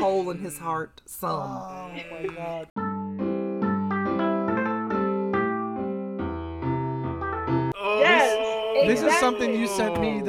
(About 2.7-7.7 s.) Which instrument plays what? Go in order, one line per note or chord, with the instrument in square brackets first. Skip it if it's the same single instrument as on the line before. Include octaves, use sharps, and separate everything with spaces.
[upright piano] G2 [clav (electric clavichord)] A4
[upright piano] E3 G3 C4
[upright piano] G2 [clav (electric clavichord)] A4
[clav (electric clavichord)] G4
[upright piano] E3 G3 C4
[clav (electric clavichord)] E4
[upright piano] A2 [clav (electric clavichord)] A4
[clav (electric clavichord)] C5
A4
[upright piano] G3 C4 [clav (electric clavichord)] A4
[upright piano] A2 [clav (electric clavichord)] G4
[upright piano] G3 C4
E2
C3 E3
E2
[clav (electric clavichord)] G4
A4
[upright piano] C3 E3